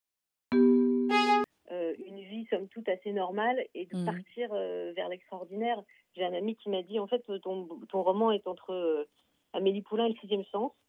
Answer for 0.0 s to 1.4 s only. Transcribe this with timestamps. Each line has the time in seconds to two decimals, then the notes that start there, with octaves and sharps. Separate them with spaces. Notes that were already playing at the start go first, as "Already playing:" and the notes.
0.52 B3 G4
1.12 G#4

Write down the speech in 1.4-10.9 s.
euh, une vie somme toute assez normale et de mmh. partir euh, vers l'extraordinaire. J'ai un ami qui m'a dit en fait ton, ton roman est entre euh, Amélie Poulain et le sixième sens.